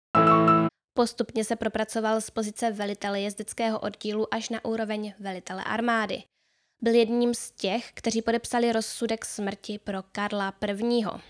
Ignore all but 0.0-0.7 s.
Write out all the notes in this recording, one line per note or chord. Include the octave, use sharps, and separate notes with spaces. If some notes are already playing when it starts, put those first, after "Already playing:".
A2 E3 A3 E4 E6
E6
C#6
E6